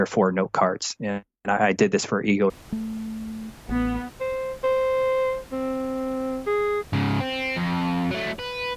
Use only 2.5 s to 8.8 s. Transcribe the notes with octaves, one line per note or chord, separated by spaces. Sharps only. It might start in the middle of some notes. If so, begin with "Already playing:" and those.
A3
A1 B3
C5
C5
C4
G#4
G#2 C#3
C4
F2
F#3 A3
B4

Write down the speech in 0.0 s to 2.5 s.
or four note cards. And I, I did this for ego